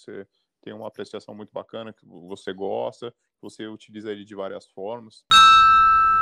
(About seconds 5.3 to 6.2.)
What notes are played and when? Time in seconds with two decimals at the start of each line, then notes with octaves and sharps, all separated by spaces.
5.31 E6 G6 E7